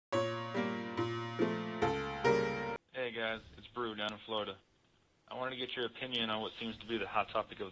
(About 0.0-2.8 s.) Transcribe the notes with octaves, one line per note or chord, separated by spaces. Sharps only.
A#2 C#5
G3 A#3
A#2
F3 A3
C#2 A4
C#3 G3 A#3 A#4